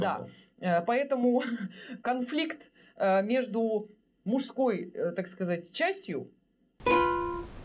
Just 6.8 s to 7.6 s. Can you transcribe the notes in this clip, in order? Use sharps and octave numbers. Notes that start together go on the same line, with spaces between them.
F4 B4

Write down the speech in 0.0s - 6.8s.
Да. Э, Поэтому конфликт э, между мужской, так сказать, частью